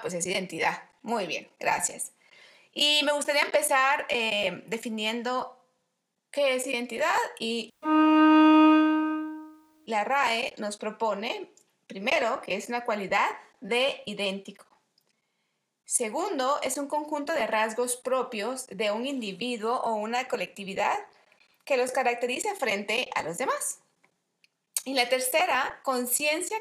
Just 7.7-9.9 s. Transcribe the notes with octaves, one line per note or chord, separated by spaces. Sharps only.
D#4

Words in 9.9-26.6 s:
la RAE nos propone, primero, que es una cualidad de idéntico. Segundo, es un conjunto de rasgos propios de un individuo o una colectividad que los caracteriza frente a los demás. Y la tercera, conciencia